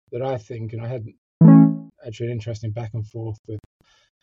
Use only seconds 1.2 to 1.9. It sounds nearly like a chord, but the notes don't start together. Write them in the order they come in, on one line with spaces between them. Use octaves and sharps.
E3 A3 C#4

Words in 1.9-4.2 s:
actually an interesting back and forth with